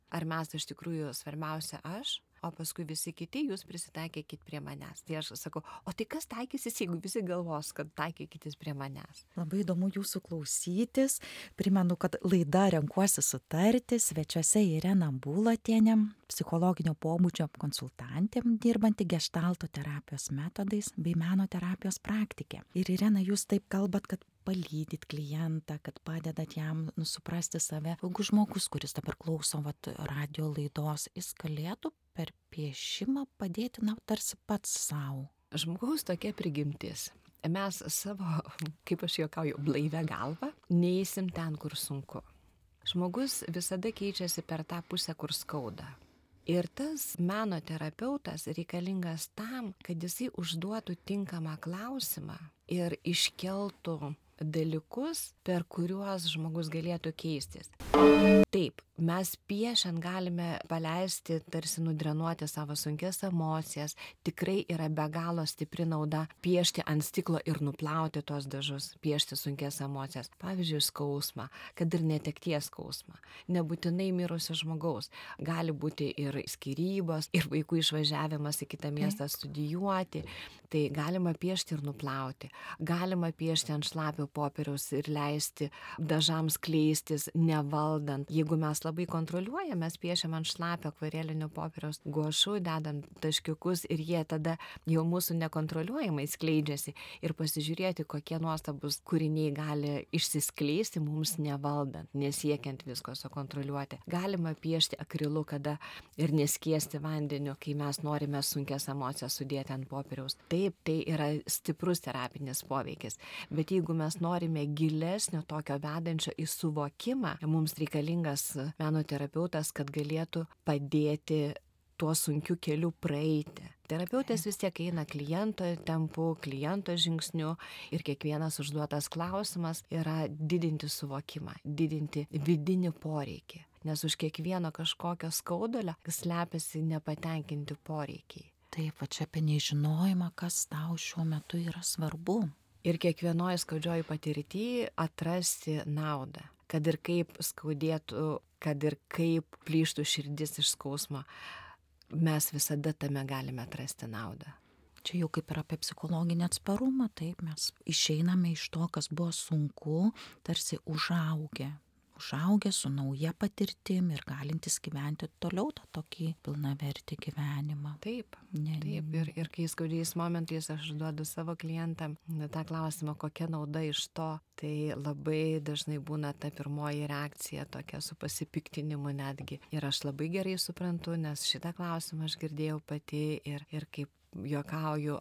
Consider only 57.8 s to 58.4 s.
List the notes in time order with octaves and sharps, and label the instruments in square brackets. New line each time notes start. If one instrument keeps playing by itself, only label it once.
[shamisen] D3 [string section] G3 D4 A4 D#5